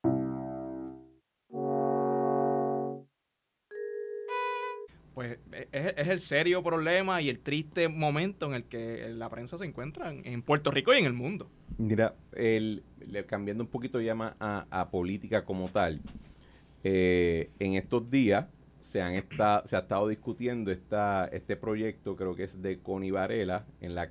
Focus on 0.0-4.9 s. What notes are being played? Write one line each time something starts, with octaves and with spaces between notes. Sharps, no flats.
C2
C#3 A#3 F#4
G#4 A#4
B4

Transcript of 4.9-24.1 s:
pues e, es, el serio problema y el triste momento en el que la prensa se encuentra en, Puerto Rico y en el mundo. Mira, el, cambiando un poquito ya más a, política como tal, eh, en estos días se, han se ha estado discutiendo esta, este proyecto, creo que es de Connie Varela, en la